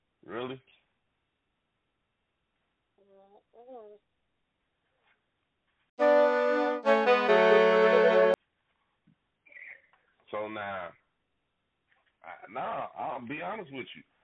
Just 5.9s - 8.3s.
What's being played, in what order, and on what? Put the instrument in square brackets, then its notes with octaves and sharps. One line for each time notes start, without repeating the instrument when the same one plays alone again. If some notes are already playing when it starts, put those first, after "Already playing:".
[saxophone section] B3 D4 [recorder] D5
[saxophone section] A3 C#4 [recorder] C#5
[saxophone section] G#3 B3 [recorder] B4
[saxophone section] F#3 A3 [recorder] G#4
[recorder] G#4
A4
A4
B4
B4
C#5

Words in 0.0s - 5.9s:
Really? Mm-hmm.